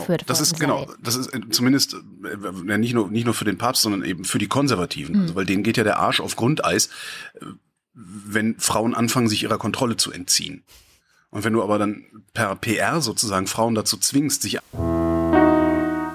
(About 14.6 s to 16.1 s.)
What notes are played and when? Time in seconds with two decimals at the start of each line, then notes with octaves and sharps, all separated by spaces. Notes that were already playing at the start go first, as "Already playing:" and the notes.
14.75 E2
15.33 D#4 F#4